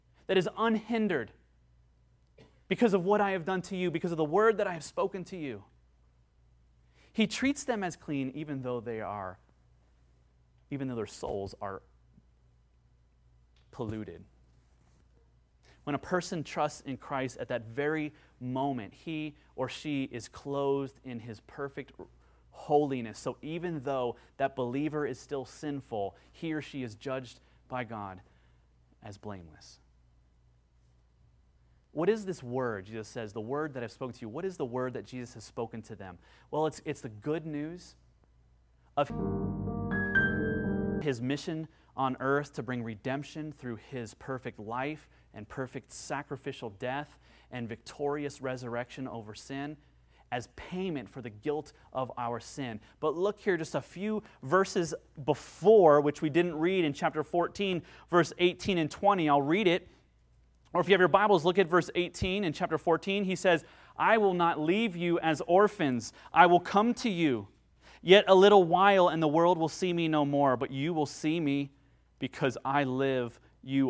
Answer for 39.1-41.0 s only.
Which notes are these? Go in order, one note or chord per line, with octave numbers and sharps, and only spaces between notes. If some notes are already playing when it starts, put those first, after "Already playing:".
Already playing: G#1 A#3
G2
G2
A#3
G3 G#6
F1 G6
D3
G3